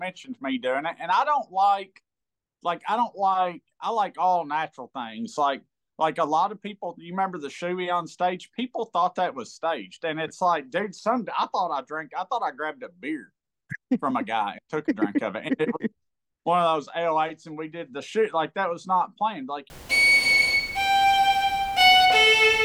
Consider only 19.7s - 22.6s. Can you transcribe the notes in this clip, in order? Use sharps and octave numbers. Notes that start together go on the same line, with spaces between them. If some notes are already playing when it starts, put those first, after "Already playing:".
C#7
G5
F#5
A4